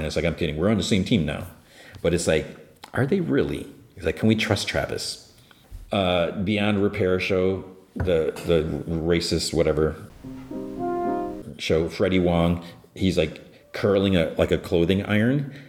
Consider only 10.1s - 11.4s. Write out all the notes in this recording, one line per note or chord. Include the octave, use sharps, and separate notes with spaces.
C3
G3 C4 D#4
C3 F4
G3 C4 D#4